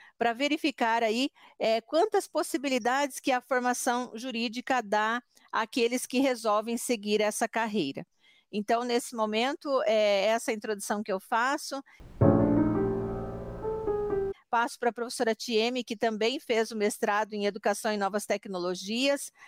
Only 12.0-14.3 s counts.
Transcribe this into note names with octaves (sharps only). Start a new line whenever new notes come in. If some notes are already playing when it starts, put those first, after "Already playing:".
A#1 A2 F3 C#4
D4
D#4
G4
A4
G#4
G4